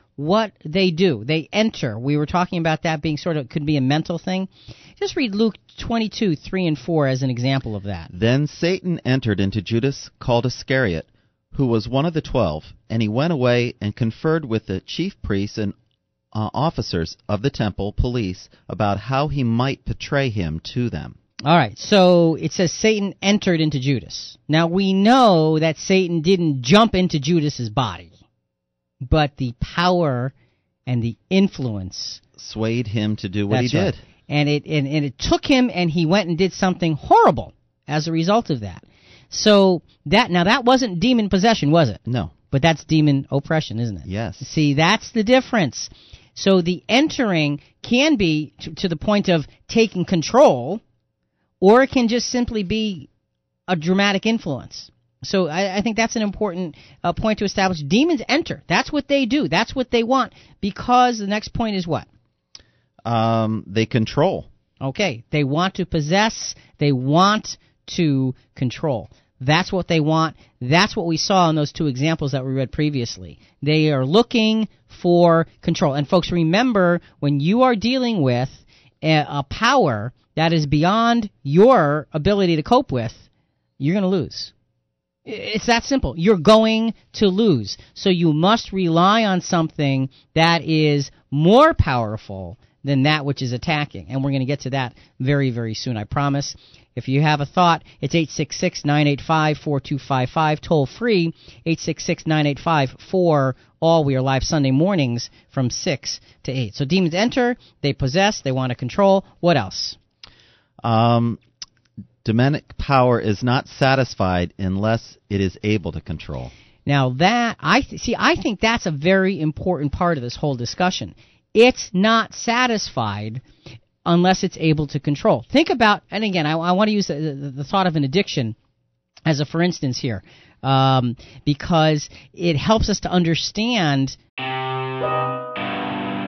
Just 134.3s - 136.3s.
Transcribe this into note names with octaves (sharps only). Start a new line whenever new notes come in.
C3
B4 D5 D#5
G2 B2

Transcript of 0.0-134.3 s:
what they do. They enter. We were talking about that being sort of could be a mental thing. Just read Luke 22, 3 and 4 as an example of that. Then Satan entered into Judas, called Iscariot, who was one of the twelve, and he went away and conferred with the chief priests and uh, officers of the temple police about how he might betray him to them. All right, so it says Satan entered into Judas. Now we know that Satan didn't jump into Judas's body, but the power and the influence Swayed him to do what That's he right. did. And it and, and it took him and he went and did something horrible as a result of that. So that now that wasn't demon possession, was it? No. But that's demon oppression, isn't it? Yes. See, that's the difference. So the entering can be to, to the point of taking control, or it can just simply be a dramatic influence. So I, I think that's an important uh, point to establish. Demons enter. That's what they do. That's what they want. Because the next point is what? Um, they control. Okay, they want to possess, they want to control. That's what they want. That's what we saw in those two examples that we read previously. They are looking for control. And folks, remember when you are dealing with a, a power that is beyond your ability to cope with, you're going to lose. It's that simple. You're going to lose. So you must rely on something that is more powerful than that which is attacking. And we're going to get to that very, very soon, I promise. If you have a thought, it's 866-985-4255, toll free, 866-985-4 all. We are live Sunday mornings from 6 to 8. So demons enter, they possess, they want to control. What else? Um, demonic power is not satisfied unless it is able to control. Now that I th- see, I think that's a very important part of this whole discussion. It's not satisfied unless it's able to control. Think about, and again, I, I want to use the, the, the, thought of an addiction as a for instance here, um, because it helps us to understand